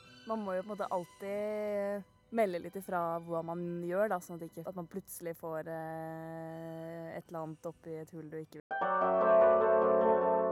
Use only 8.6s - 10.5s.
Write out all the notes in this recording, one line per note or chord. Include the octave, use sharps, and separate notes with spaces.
G5
F#3 D5 F#5
F#2 E5 G5
A3 C5 E5
F#2 B4 D5
A3 A4 C5
F#2
A3
F#2